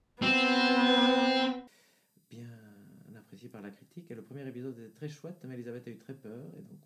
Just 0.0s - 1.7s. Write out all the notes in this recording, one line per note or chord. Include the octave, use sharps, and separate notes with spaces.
B3 C4